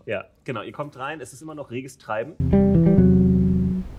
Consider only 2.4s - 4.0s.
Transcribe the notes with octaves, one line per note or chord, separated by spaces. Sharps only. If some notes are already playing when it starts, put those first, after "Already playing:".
Already playing: E2 C3
G3
E3
G3
E2 C3 F#3